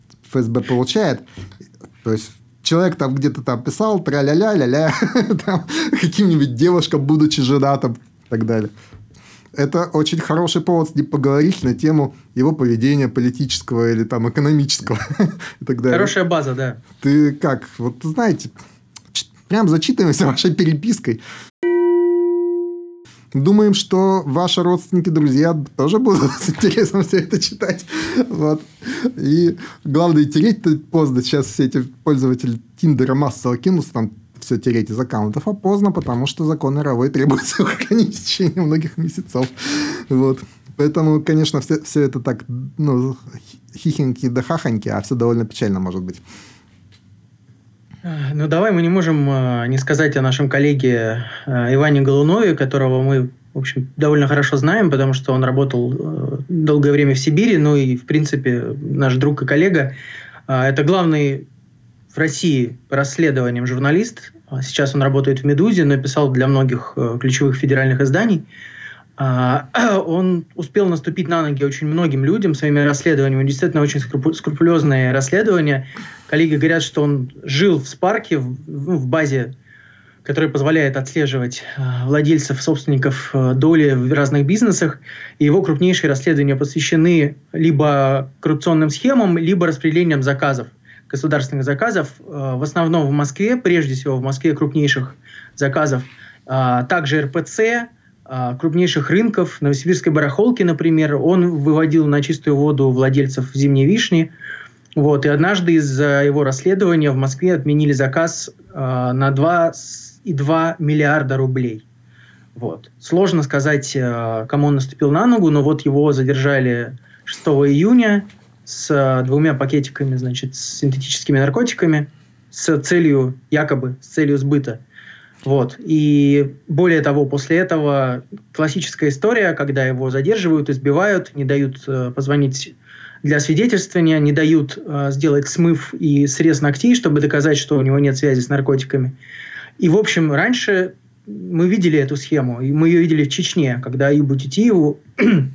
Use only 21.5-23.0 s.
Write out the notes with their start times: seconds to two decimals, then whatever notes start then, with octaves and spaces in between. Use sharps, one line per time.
21.63 F4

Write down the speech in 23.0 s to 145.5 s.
Думаем, что ваши родственники, друзья тоже будут с интересом все это читать. Вот. И главное, тереть поздно. Сейчас все эти пользователи Тиндера массово кинутся там все тереть из аккаунтов, а поздно, потому что закон мировой требует сохранить в течение многих месяцев. Вот. Поэтому, конечно, все, все это так, ну, хихоньки да хахоньки, а все довольно печально может быть. Ну, давай мы не можем э, не сказать о нашем коллеге э, Иване Голунове, которого мы в общем, довольно хорошо знаем, потому что он работал э, долгое время в Сибири, ну и, в принципе, наш друг и коллега. Э, это главный в России по расследованиям журналист. А сейчас он работает в «Медузе», но писал для многих э, ключевых федеральных изданий. А, он успел наступить на ноги очень многим людям своими расследованиями. Действительно, очень скрупулезные расследования. Коллеги говорят, что он жил в Спарке, в, ну, в базе, которая позволяет отслеживать а, владельцев, собственников а, доли в разных бизнесах. И его крупнейшие расследования посвящены либо коррупционным схемам, либо распределением заказов, государственных заказов. В основном в Москве, прежде всего в Москве крупнейших заказов. Также РПЦ, а, крупнейших рынков, Новосибирской барахолки, например, он выводил на чистую воду владельцев зимней вишни. Вот, и однажды из-за его расследования в Москве отменили заказ э, на 2,2 миллиарда рублей. Вот. Сложно сказать, э, кому он наступил на ногу, но вот его задержали 6 июня с э, двумя пакетиками, значит, с синтетическими наркотиками с целью, якобы, с целью сбыта. Вот. И более того, после этого классическая история, когда его задерживают, избивают, не дают э, позвонить для свидетельствования, не дают э, сделать смыв и срез ногтей, чтобы доказать, что у него нет связи с наркотиками. И, в общем, раньше мы видели эту схему, и мы ее видели в Чечне, когда Аюбу Титиеву,